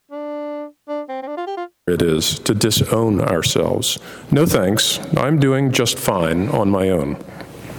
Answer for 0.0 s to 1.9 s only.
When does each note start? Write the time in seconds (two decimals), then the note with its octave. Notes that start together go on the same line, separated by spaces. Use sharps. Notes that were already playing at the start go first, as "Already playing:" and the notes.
0.11 D4
0.88 D4
1.08 C4
1.22 C4
1.27 D4
1.37 F4
1.47 G4
1.57 F4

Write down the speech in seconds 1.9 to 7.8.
it is to disown ourselves. No thanks, I'm doing just fine on my own.